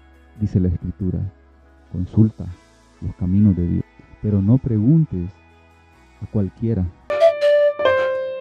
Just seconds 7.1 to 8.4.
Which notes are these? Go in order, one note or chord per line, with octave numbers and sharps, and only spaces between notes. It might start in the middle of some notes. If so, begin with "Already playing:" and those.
Already playing: D5
E5
D5
D5
C5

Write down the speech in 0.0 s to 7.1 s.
dice la Escritura, consulta los caminos de Dios, pero no preguntes a cualquiera,